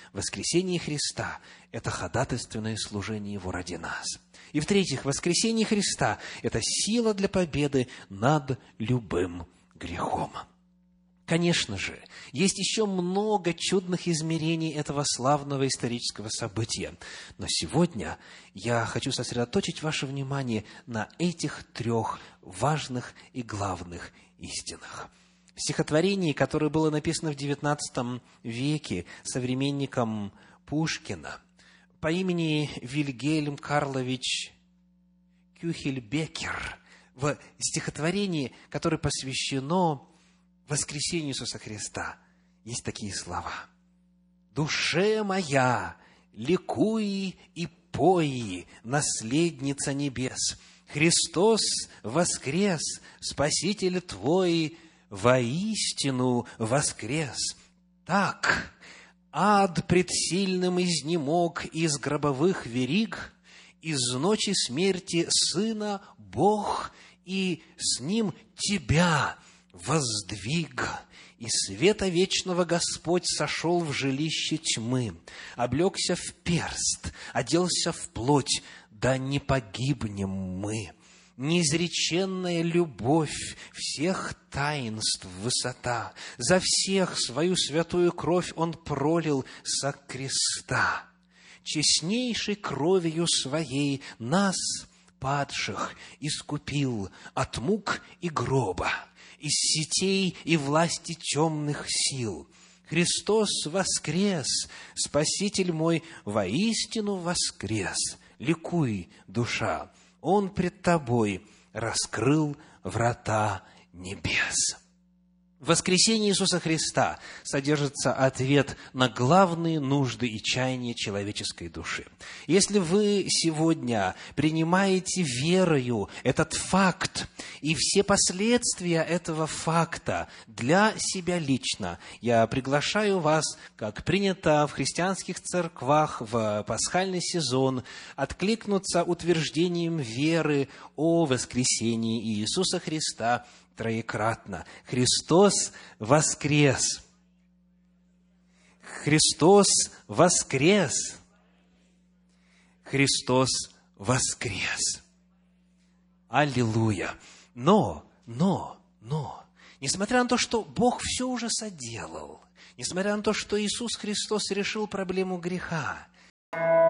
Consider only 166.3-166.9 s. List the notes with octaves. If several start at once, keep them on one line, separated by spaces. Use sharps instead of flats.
E3